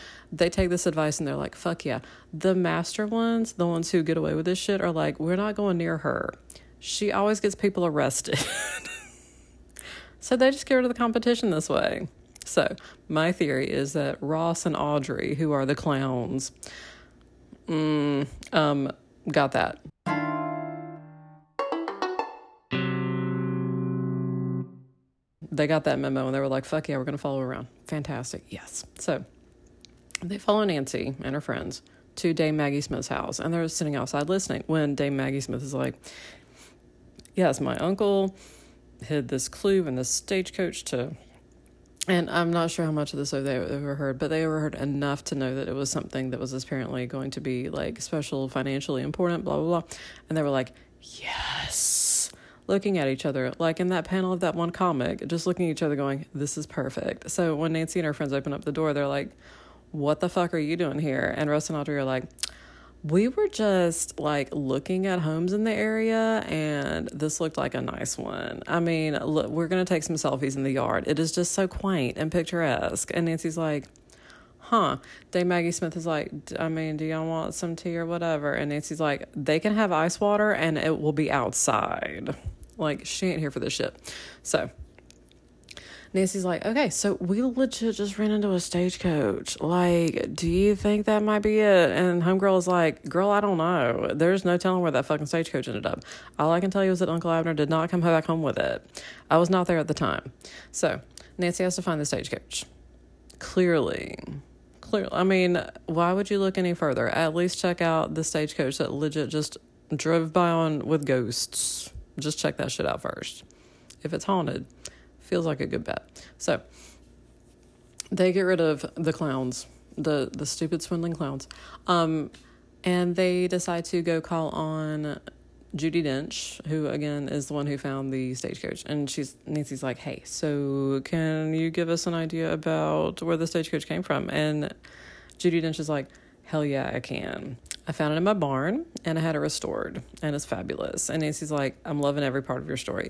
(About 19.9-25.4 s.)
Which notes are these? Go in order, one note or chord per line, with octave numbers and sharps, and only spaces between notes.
D#3 D4 E4 F4 F5 A5
C#5
E4
G3
F#4
A5
C3 F#3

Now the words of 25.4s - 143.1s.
They got that memo and they were like, fuck yeah, we're going to follow around. Fantastic. Yes. So they follow Nancy and her friends to Dame Maggie Smith's house, and they're sitting outside listening when Dame Maggie Smith is like, Yes, my uncle hid this clue in the stagecoach to. And I'm not sure how much of this they overheard, but they overheard enough to know that it was something that was apparently going to be like special, financially important, blah, blah, blah. And they were like, Yes looking at each other, like in that panel of that one comic, just looking at each other, going, This is perfect. So when Nancy and her friends open up the door, they're like, what the fuck are you doing here? And Russ and Audrey are like, we were just like looking at homes in the area and this looked like a nice one. I mean, look, we're going to take some selfies in the yard. It is just so quaint and picturesque. And Nancy's like, huh. Dame Maggie Smith is like, I mean, do y'all want some tea or whatever? And Nancy's like, they can have ice water and it will be outside. Like, she ain't here for this shit. So, Nancy's like, okay, so we legit just ran into a stagecoach. Like, do you think that might be it? And Homegirl is like, girl, I don't know. There's no telling where that fucking stagecoach ended up. All I can tell you is that Uncle Abner did not come back home with it. I was not there at the time. So Nancy has to find the stagecoach. Clearly. Clearly. I mean, why would you look any further? At least check out the stagecoach that legit just drove by on with ghosts. Just check that shit out first. If it's haunted, feels like a good bet. So they get rid of the clowns, the the stupid swindling clowns, um, and they decide to go call on Judi Dench, who again is the one who found the stagecoach, and she's Nancy's like, "Hey, so can you give us an idea about where the stagecoach came from?" And Judi Dench is like, "Hell yeah, I can. I found it in my barn, and I had it restored, and it's fabulous." And Nancy's like, "I'm loving every part of your story.